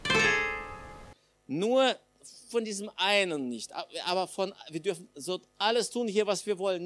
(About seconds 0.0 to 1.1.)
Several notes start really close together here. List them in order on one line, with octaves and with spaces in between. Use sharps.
D5 C5 A4 A#5 G#4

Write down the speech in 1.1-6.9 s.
Nur von diesem einen nicht. Aber von, wir dürfen so alles tun hier, was wir wollen.